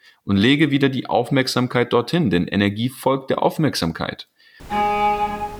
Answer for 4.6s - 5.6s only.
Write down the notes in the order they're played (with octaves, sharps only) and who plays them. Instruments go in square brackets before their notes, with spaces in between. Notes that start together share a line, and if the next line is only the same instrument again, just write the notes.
[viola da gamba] G#3 [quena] G#5